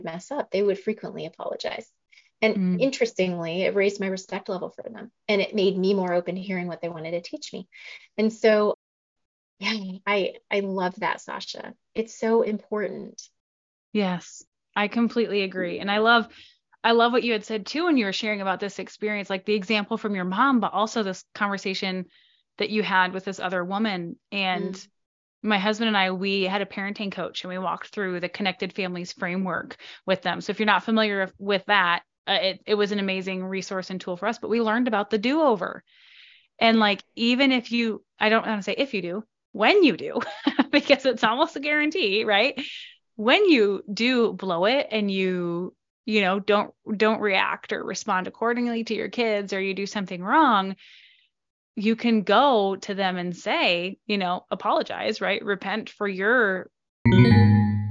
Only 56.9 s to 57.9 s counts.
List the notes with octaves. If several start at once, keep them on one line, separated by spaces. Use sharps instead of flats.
A#2
F#3
B2
A#3
G#2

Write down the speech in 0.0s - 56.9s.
mess up, they would frequently apologize. And mm. interestingly, it raised my respect level for them and it made me more open to hearing what they wanted to teach me. And so, yeah, I I love that, Sasha. It's so important. Yes, I completely agree. And I love I love what you had said too when you were sharing about this experience, like the example from your mom, but also this conversation that you had with this other woman. And mm. my husband and I, we had a parenting coach and we walked through the connected families framework with them. So if you're not familiar with that, uh, it, it was an amazing resource and tool for us, but we learned about the do over. And like, even if you, I don't want to say if you do, when you do, because it's almost a guarantee, right? When you do blow it and you you know don't don't react or respond accordingly to your kids or you do something wrong you can go to them and say you know apologize right? Repent for your